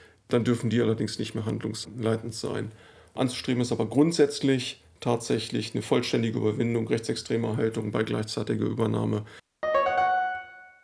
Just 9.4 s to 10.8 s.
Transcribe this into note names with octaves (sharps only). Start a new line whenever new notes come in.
D#5
C#5
F#5
F#5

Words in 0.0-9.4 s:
dann dürfen die allerdings nicht mehr handlungsleitend sein. Anzustreben ist aber grundsätzlich tatsächlich eine vollständige Überwindung rechtsextremer Haltung bei gleichzeitiger Übernahme